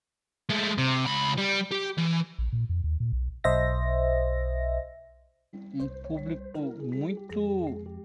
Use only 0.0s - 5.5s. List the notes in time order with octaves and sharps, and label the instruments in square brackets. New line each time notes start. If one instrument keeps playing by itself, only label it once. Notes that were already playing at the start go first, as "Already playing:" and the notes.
[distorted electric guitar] G#3 A3
C3
C#2 B5
G3
G4
E3
[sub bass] A#1
A#2
F2
D#2
A#2
B1
[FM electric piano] B1 C5 D#5 E5 A#6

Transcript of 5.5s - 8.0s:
um, um público muito,